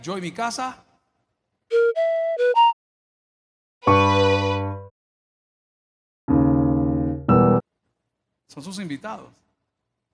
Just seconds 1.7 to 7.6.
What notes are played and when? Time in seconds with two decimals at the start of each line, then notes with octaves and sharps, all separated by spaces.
1.71 A#4
1.96 E5
2.38 B4
2.55 A#5
3.87 G2 B4 C#6
6.28 D#2 C#3
7.28 E1 E2 G3 B3 A#4 E6